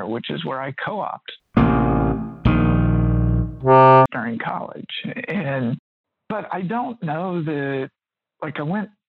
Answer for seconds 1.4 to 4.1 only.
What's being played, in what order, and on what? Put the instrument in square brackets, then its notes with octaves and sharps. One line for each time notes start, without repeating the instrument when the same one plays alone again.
[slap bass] A1 C3 A#3
A#1 D#3
[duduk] C3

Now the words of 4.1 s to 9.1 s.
during college. And, but I don't know that, like I went